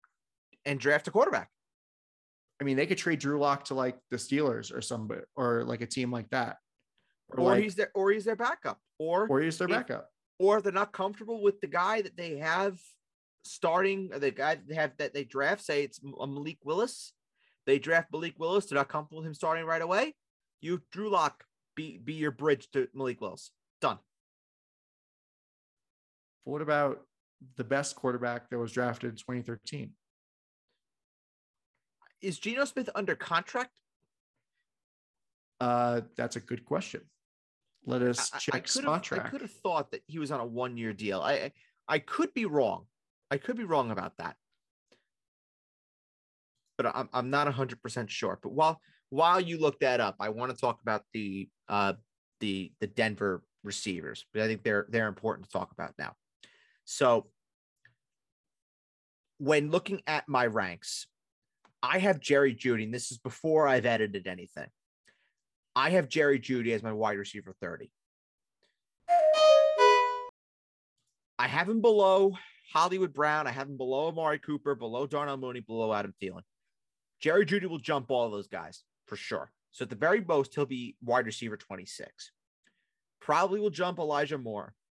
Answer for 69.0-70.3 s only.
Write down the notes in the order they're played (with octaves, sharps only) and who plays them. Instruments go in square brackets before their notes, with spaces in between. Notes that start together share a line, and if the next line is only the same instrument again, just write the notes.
[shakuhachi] F5
D#5
[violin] D#5
[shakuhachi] C#5
[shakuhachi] G#4 [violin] B4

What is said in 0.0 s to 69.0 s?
and draft a quarterback. I mean, they could trade Drew Lock to like the Steelers or somebody or like a team like that, or, or like, he's their or he's their backup, or or he's their if- backup. or they're not comfortable with the guy that they have starting, or the guy that they have that they draft. Say it's uh, Malik Willis, they draft Malik Willis. They're not comfortable with him starting right away. You Drew Lock be be your bridge to Malik Willis. Done. What about the best quarterback that was drafted in 2013? Is Geno Smith under contract? Uh, that's a good question. Let us I- I, check spot have I could have thought that he was on a one year deal. I, I I could be wrong. I could be wrong about that. But I'm I'm not 100% sure. But while while you look that up, I want to talk about the uh the the Denver receivers. But I think they're they're important to talk about now. So when looking at my ranks, I have Jerry Jeudy, and this is before I've edited anything. I have Jerry Jeudy as my wide receiver 30.